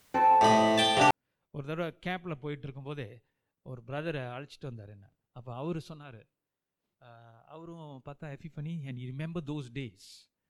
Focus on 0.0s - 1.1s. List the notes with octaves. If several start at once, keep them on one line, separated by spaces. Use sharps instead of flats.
C4 A4
A2 G4 D#5 B5
G5 A5
C3 A#3 D4 G4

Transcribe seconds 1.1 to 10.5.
ஒரு தடவை கேப்பில் போயிட்டு இருக்கும்போது ஒரு பிரதரை அழைச்சிட்டு வந்தார் என்ன. அப்போ அவர் சொன்னார் uh, அவரும் பார்த்தா எஃபி பண்ணி and you remember those days